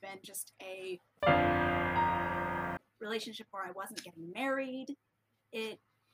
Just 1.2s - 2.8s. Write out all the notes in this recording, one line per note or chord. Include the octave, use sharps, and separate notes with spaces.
D5
G1 F2 F3 D4 F5
A#5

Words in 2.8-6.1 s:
relationship where I wasn't getting married it